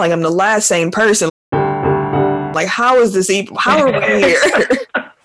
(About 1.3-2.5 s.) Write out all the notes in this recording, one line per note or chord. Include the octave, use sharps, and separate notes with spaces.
D2 D3 G3 G5
D2 D3 G3
D2 D3 G3 F#5